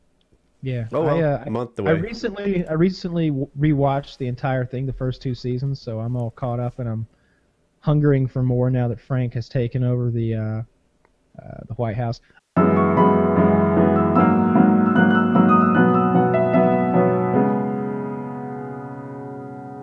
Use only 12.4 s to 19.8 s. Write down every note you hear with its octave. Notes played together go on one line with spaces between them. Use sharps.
F#2 E3 G#3 B3 E6
C#6
F#2 E3 G#3 B3 B5
F#2 E3 G#3 B3
F#2 E3 G#3 B3
E6
G#2 F#3 A#3 E6
G#2 F#3 A#3
E6
G#2 F#3 A#3 F#6
F#6
E6
G#2 F#3 A#3 E6
D#6
E6
B2 F#3 B3 F#6
E6
B2 F#3 B3 F#5
E5
B2 F#3 B3 E5
B2 F#3 B3 C#5
C#3 G#3 B3